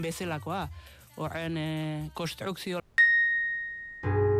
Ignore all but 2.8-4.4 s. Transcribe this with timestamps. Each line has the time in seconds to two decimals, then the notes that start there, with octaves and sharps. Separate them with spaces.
2.98 A#6
4.03 B1 G2 G#4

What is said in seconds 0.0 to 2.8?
bezelakoa horren e, konstrukzio